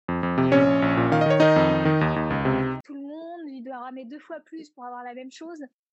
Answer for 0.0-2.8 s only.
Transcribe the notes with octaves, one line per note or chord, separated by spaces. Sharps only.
F2
F2
C3
A#1 C#4 C#5
A#1
A#1
A#2
D#3 F5
D#5
D#3 C#5
D#3 D#4 D#5
F2
D#3
D#3
D#2
D#2
C#2
C3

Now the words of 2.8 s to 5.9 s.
tout le monde. Il doit ramer deux fois plus pour avoir la même chose.